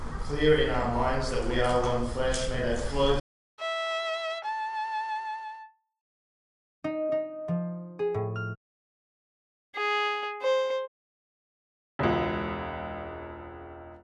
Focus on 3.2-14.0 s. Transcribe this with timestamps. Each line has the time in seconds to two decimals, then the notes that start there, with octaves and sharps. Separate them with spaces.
3.60 E5
4.45 A5
6.84 D#4
7.12 D#4
7.48 F3
7.99 G#4
8.14 A2
8.36 F6
9.76 G#4
10.42 C5
11.99 E1 C#2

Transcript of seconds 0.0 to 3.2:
clear in our minds that we are one flesh. May that flow